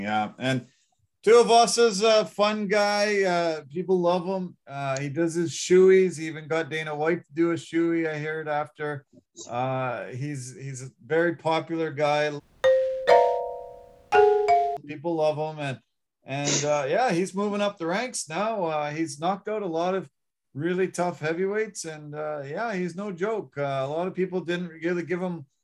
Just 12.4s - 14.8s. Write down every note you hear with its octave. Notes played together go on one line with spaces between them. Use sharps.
C5
B4 C#5 D5 E5 F5 A#5
G#4 A4 F#5 G#5
F5